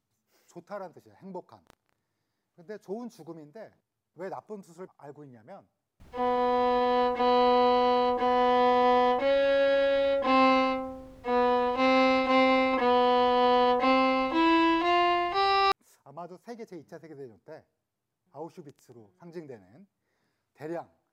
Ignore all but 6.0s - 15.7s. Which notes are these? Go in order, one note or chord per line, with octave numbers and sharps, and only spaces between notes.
B3
B3
B3
C#4
C4
B3
C4
C4
B3
C4
E4
F4
G4